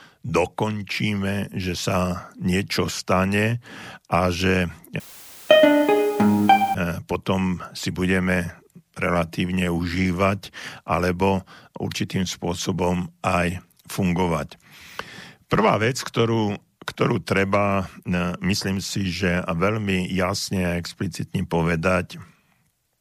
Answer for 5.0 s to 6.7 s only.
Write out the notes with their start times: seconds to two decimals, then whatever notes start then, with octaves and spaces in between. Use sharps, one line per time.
5.51 D#5
5.63 D4
5.89 G#4
6.20 G#2
6.49 G5